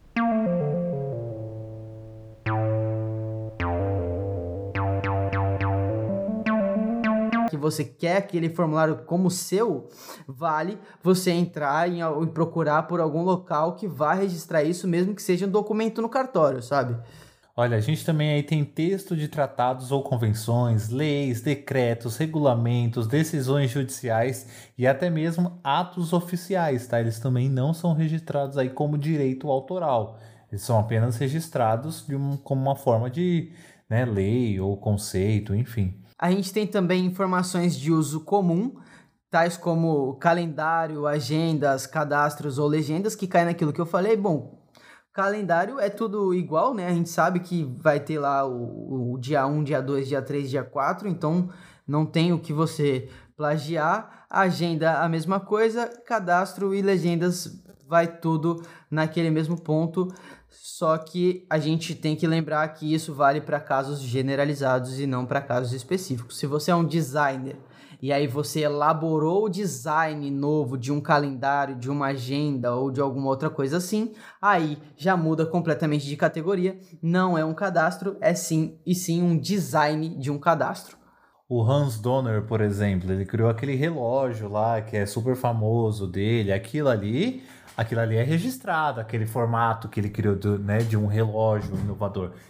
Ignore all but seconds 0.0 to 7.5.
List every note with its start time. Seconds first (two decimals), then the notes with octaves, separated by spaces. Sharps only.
0.16 A#3
0.32 A3
0.46 F3
0.61 D3
0.74 F3
0.93 C#3
1.12 A#2
1.31 A2
2.46 A2
3.60 F2
3.80 G2
3.98 F2
4.18 G2
4.37 F2
4.55 G2
4.75 G2
5.04 G2
5.33 G2
5.61 G2
5.89 A2
6.09 G3
6.28 A3
6.46 A3
6.60 G3
6.76 A3
6.90 A#3
7.04 A3
7.32 A#3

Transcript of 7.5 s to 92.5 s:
que você quer aquele formulário como seu, vale você entrar e procurar por algum local que vá registrar isso, mesmo que seja um documento no cartório, sabe? Olha, a gente também aí tem texto de tratados ou convenções, leis, decretos, regulamentos, decisões judiciais e até mesmo atos oficiais, tá? Eles também não são registrados aí como direito autoral. Eles são apenas registrados um, como uma forma de né, lei ou conceito, enfim. A gente tem também informações de uso comum, tais como calendário, agendas, cadastros ou legendas, que caem naquilo que eu falei. Bom, Calendário é tudo igual, né? A gente sabe que vai ter lá o, o dia 1, dia 2, dia 3, dia 4, então não tem o que você plagiar. Agenda a mesma coisa, cadastro e legendas vai tudo naquele mesmo ponto. Só que a gente tem que lembrar que isso vale para casos generalizados e não para casos específicos. Se você é um designer e aí você elaborou o design novo de um calendário, de uma agenda ou de alguma outra coisa assim, aí já muda completamente de categoria. Não é um cadastro, é sim e sim um design de um cadastro. O Hans Donner, por exemplo, ele criou aquele relógio lá que é super famoso dele. Aquilo ali aquilo ali é registrado, aquele formato que ele criou do, né, de um relógio inovador.